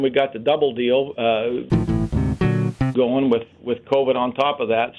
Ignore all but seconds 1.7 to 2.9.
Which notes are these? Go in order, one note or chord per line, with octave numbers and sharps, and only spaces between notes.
A1 A2 D#3 F3
G1 A2 E3
D2 G#2 C3
A#2 D3 F#3
C3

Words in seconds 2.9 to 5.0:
going with with COVID on top of that.